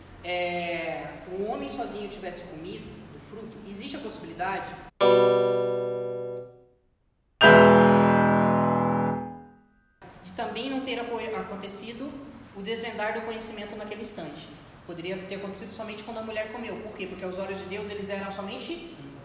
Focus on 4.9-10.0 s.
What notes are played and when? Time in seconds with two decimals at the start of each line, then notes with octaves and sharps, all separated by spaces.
5.01 B2 G3
7.41 E1 G#3 B4 E5 G6 F7